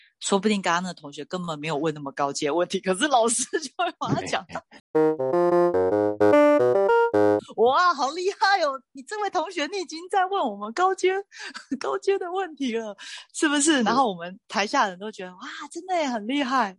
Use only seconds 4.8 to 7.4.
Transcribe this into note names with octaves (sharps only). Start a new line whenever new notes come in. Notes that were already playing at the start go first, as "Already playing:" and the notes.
D#3
C3
F3
F3
F#2
G#2
G#2
D4
B2
G3
A#4
G#2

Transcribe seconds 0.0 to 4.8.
说不定刚刚那同学根本没有问那么高阶问题，可是老师就会把他讲到，